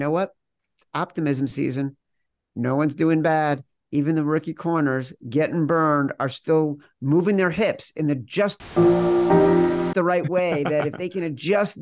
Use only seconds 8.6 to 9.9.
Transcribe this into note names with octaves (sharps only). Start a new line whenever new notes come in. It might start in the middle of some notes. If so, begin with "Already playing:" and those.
A#1 A#2 F3
F2 F3 D#4 G4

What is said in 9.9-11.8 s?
the right way that if they can adjust